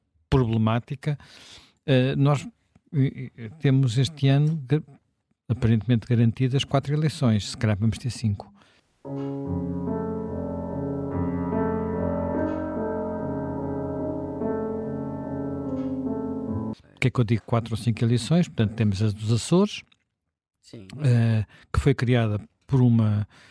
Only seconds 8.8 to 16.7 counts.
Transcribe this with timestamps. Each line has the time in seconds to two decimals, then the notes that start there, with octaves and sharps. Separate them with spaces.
9.05 C#3
9.45 F2
9.87 A3
10.28 F1
10.70 C#3
11.11 F2
11.52 A3
11.93 F1
12.35 D#4
12.76 A3
13.18 C#3
13.58 C#3
13.99 D#4
14.41 A3
14.81 C#3
15.24 C#3
15.65 C4
16.06 A3
16.48 A2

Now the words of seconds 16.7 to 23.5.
Que é que eu digo quatro ou cinco eleições, portanto temos as dos Açores, uh, que foi criada por uma